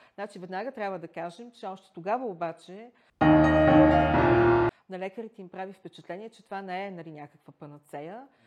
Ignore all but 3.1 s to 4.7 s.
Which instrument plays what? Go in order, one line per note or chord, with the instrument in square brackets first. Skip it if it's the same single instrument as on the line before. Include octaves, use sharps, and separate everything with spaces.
[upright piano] D#2 D#3 D#5
D#5
D#2 D#3 C#5
F5
C2 A#2